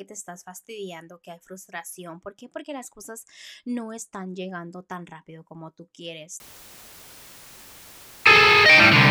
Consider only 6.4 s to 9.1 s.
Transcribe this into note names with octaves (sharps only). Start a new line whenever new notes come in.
G#4 A4
D#5 G5
A2 G3
C2 D3